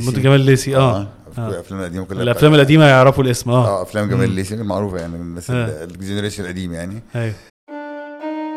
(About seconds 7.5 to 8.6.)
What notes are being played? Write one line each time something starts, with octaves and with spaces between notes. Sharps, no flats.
D4
D#4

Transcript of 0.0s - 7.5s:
المنتج جمال الليثي آه. آه الأفلام القديمة كلها الأفلام القديمة يعرفوا الاسم آه. آه أفلام جمال مم. الليثي معروفة يعني الناس آه. ال generation القديم يعني. أيوه.